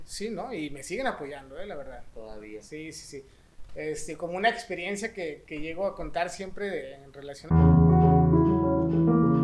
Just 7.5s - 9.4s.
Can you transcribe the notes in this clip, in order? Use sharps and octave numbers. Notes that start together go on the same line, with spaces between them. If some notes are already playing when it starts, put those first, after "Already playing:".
Already playing: E2
C#3
E2
F#4
C#3
F#4
E4
F#3
C#4
E3
E3
A#3
C#3